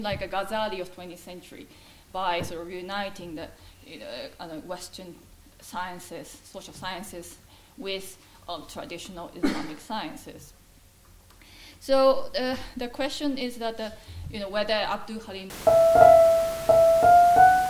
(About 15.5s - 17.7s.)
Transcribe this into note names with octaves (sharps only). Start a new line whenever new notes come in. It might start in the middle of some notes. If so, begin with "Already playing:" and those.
E5
F5
E5
E5
F5
F#5